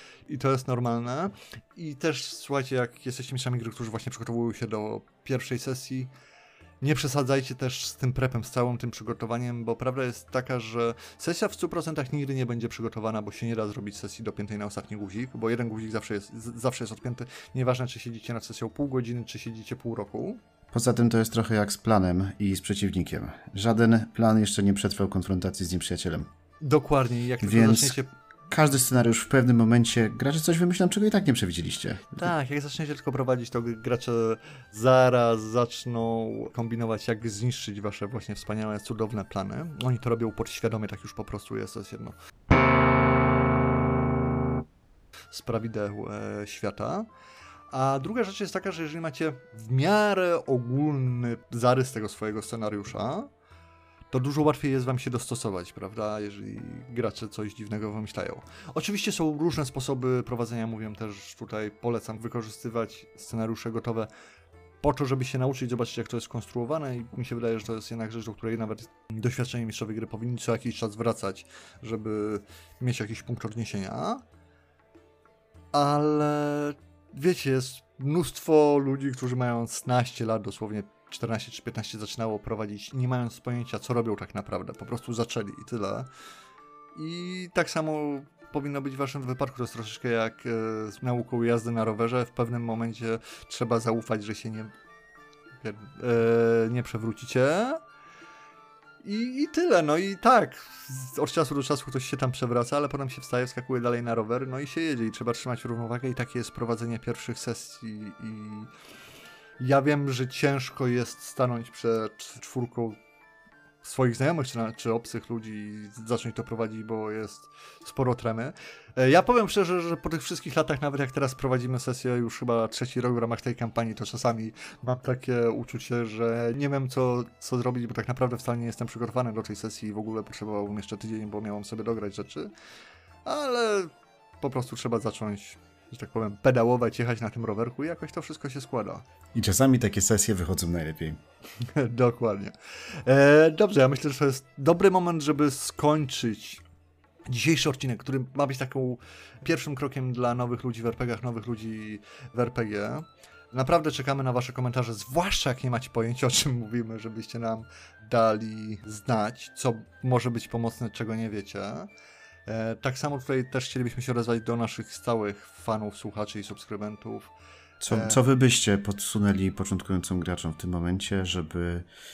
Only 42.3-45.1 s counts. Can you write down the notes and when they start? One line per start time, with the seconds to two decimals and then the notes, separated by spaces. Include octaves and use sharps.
42.51 D#2 C3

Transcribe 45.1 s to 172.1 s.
z prawideł e, świata. A druga rzecz jest taka, że jeżeli macie w miarę ogólny zarys tego swojego scenariusza, to dużo łatwiej jest wam się dostosować, prawda, jeżeli gracze coś dziwnego wymyślają. Oczywiście są różne sposoby prowadzenia, mówię też tutaj, polecam wykorzystywać scenariusze gotowe po to, żeby się nauczyć, zobaczyć jak to jest konstruowane i mi się wydaje, że to jest jednak rzecz, do której nawet doświadczeni mistrzowie gry powinni co jakiś czas wracać, żeby mieć jakiś punkt odniesienia. Ale wiecie, jest mnóstwo ludzi, którzy mając 15 lat, dosłownie 14 czy 15 zaczynało prowadzić, nie mając pojęcia, co robią tak naprawdę. Po prostu zaczęli i tyle. I tak samo powinno być w waszym wypadku. To jest troszeczkę jak e, z nauką jazdy na rowerze. W pewnym momencie trzeba zaufać, że się nie, e, nie przewrócicie. I, I tyle, no i tak, od czasu do czasu ktoś się tam przewraca, ale potem się wstaje, skakuje dalej na rower, no i się jedzie i trzeba trzymać równowagę i takie jest prowadzenie pierwszych sesji i ja wiem, że ciężko jest stanąć przed czwórką swoich znajomych czy, czy obcych ludzi i zacząć to prowadzić, bo jest sporo tremy. E, Ja powiem szczerze, że po tych wszystkich latach, nawet jak teraz prowadzimy sesję już chyba trzeci rok w ramach tej kampanii, to czasami mam takie uczucie, że nie wiem co, co zrobić, bo tak naprawdę wcale nie jestem przygotowany do tej sesji i w ogóle potrzebowałbym jeszcze tydzień, bo miałem sobie dograć rzeczy, ale po prostu trzeba zacząć, że tak powiem, pedałować, jechać na tym rowerku i jakoś to wszystko się składa. I czasami takie sesje wychodzą najlepiej. Dokładnie. E, dobrze, ja myślę, że to jest dobry moment, żeby skończyć dzisiejszy odcinek, który ma być taką pierwszym krokiem dla nowych ludzi w RPGach, nowych ludzi w RPG. Naprawdę czekamy na Wasze komentarze, zwłaszcza jak nie macie pojęcia o czym mówimy, żebyście nam dali znać, co może być pomocne, czego nie wiecie. E, tak samo tutaj też chcielibyśmy się odezwać do naszych stałych fanów, słuchaczy i subskrybentów. Co, E. co wy byście podsunęli początkującym graczom w tym momencie, żeby